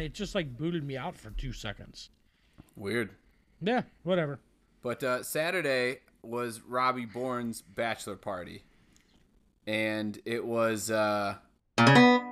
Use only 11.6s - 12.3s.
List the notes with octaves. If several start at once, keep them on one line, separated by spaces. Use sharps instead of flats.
A#2
C#3
B3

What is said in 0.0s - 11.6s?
It just like booted me out for two seconds. Weird. Yeah, whatever. But uh, Saturday was Robbie Bourne's bachelor party, and it was uh,